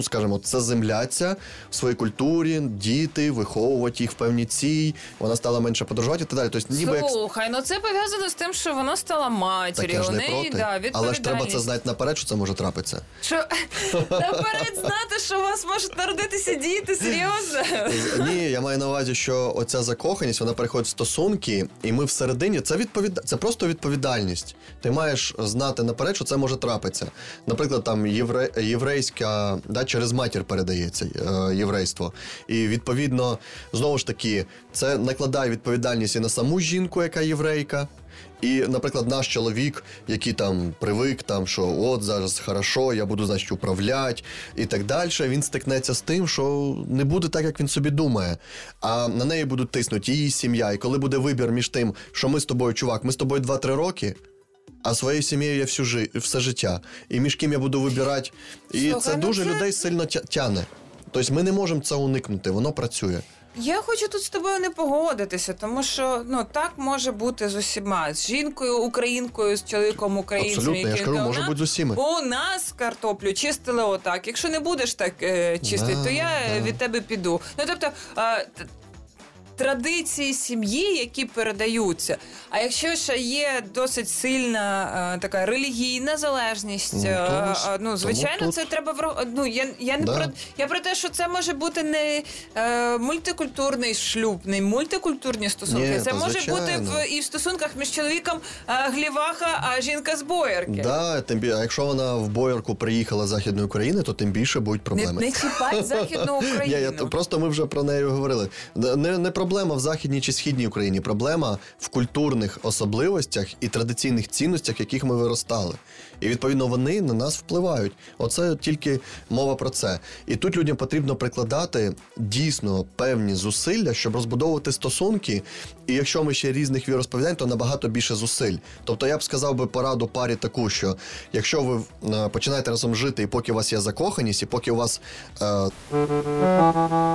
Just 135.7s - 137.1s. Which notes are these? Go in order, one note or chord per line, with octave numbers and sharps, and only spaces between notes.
D3
D3
D3
F#3
E3
E3
E3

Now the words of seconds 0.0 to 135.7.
скажімо, це земляться в своїй культурі, діти, виховувати їх в певній цій. Вона стала менше подорожувати і так далі. Тобто, ніби як Слухай, ну це пов'язано з тим, що вона стала матір'ю. У не неї проти. да, Але ж треба це знати наперед, що це може трапитися. Що наперед знати, що у вас можуть народитися діти, серйозно? Ні, я маю на увазі, що оця закоханість вона переходить в стосунки, і ми всередині це відповід... це просто відповідальність. Ти маєш знати наперед, що це може трапитися. Наприклад, там євре... єврейська да, через матір передається е, єврейство. І відповідно, знову ж таки, це накладає відповідальність і на саму жінку, яка єврейка. І, наприклад, наш чоловік, який там привик, там, що от зараз хорошо, я буду, значить, управляти і так далі, він стикнеться з тим, що не буде так, як він собі думає. А на неї будуть тиснути її сім'я. І коли буде вибір між тим, що ми з тобою, чувак, ми з тобою 2-3 роки. А своєю сім'єю я всю жи... все життя. І між ким я буду вибирати. І Слухай, це ну дуже це- людей сильно тя- тяне. Тобто ми не можемо це уникнути, воно працює. Я хочу тут з тобою не погодитися, тому що ну так може бути з усіма з жінкою, українкою, з чоловіком українцем. Абсолютно, я ж кажу, може бути з усіма. У нас картоплю чистили отак. Якщо не будеш так е, чистити, Да, то я е, да. від тебе піду. Ну тобто. Е, Традиції сім'ї, які передаються. А якщо ще є досить сильна е, така релігійна залежність, Ну, е, ж- е, ну звичайно, тому тут- це треба врах- Ну я, я не Да. про я про те, що це може бути не е, мультикультурний шлюб, не мультикультурні стосунки. Ні, це може звичайно. бути в і в стосунках між чоловіком е, гліваха, а жінка з боярки. Да, тим бі... А якщо вона в боярку приїхала з Західної України, то тим більше будуть проблеми. не чіпай західну Україну. я, просто ми вже про неї говорили. Не, не проблема в західній чи східній Україні, проблема в культурних особливостях і традиційних цінностях, яких ми виростали. І відповідно вони на нас впливають. Оце тільки мова про це. І тут людям потрібно прикладати дійсно певні зусилля, щоб розбудовувати стосунки. І якщо ми ще різних віросповідань, то набагато більше зусиль. Тобто я б сказав би пораду парі таку, що якщо ви е, починаєте разом жити, і поки у вас є закоханість, і поки у вас е,